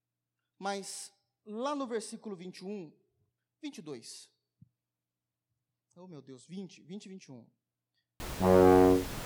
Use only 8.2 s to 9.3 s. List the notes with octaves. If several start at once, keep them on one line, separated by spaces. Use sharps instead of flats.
F#2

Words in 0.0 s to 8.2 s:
mas lá no versículo 21, 22, oh meu Deus, 20, 20 e 21.